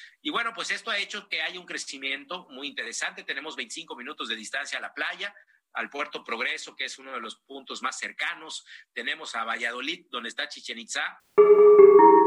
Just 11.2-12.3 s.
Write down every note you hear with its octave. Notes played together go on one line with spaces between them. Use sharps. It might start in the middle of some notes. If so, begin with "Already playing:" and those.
G#4
G#4
G4
E4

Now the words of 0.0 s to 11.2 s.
Y bueno, pues esto ha hecho que haya un crecimiento muy interesante. Tenemos 25 minutos de distancia a la playa, al puerto Progreso, que es uno de los puntos más cercanos. Tenemos a Valladolid, donde está Chichen Itza.